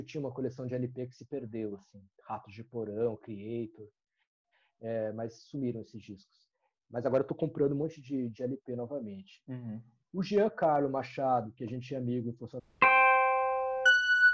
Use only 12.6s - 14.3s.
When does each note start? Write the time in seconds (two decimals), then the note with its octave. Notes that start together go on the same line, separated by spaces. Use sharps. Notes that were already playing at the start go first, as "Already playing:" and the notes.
12.82 C5 G5
13.85 F#6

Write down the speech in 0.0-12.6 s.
eu tinha uma coleção de LP que se perdeu, assim, Ratos de Porão, Creator, é, mas sumiram esses discos. Mas agora eu estou comprando um monte de, de LP novamente. Uhum. O Giancarlo Machado, que a gente é amigo em função